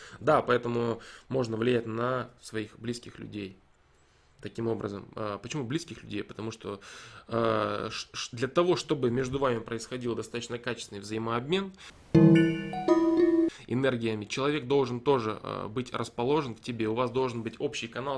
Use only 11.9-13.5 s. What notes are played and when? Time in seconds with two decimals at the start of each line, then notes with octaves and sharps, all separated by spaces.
12.15 D#3 E3 G3 E4 A#4
12.35 F#6 A6 C#7 D7 F7 F#7
12.73 F#5
12.88 E4 F4 D#5 B5 D#6
13.17 E4 F4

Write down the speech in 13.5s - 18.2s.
энергиями, человек должен тоже а, быть расположен к тебе, у вас должен быть общий канал